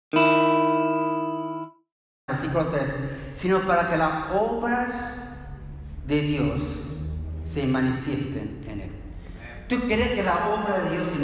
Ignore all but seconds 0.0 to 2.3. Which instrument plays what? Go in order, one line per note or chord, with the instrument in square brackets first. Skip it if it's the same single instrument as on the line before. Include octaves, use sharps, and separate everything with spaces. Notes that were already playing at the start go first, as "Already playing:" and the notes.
[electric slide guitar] D#3 E4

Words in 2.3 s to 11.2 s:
versículo 3, sino para que las obras de Dios se manifiesten en Él. ¿Tú crees que la obra de Dios se